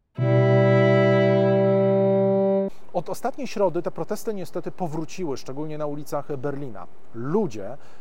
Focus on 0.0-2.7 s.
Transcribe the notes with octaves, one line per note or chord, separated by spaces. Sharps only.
B2 G3 E4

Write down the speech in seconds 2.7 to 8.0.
Od ostatniej środy te protesty niestety powróciły, szczególnie na ulicach Berlina. Ludzie